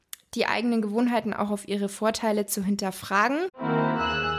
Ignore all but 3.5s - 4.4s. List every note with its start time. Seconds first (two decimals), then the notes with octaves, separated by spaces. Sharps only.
3.61 D#3 A#3 C4 E4 F#4
3.99 D#2 G#4 E6 F#6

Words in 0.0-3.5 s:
die eigenen Gewohnheiten auch auf ihre Vorteile zu hinterfragen.